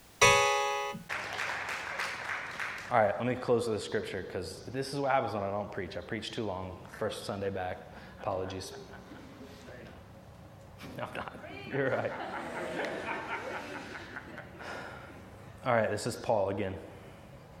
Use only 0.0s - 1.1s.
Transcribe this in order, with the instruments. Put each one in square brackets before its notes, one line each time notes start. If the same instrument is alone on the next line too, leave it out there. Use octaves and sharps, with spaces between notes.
[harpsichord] G#4 B4 C#5 G#5 A5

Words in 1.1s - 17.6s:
All right, let me close with a scripture because this is what happens when I don't preach. I preach too long. First Sunday back. Apologies. No, I'm not. You're right. All right, this is Paul again.